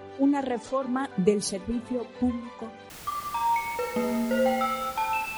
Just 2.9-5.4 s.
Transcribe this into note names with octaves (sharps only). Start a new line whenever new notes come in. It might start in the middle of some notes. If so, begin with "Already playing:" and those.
D6
A#5
C#7
B4
A#3
C5
G5
E6
A5
E7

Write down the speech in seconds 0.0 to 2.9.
una reforma del servicio público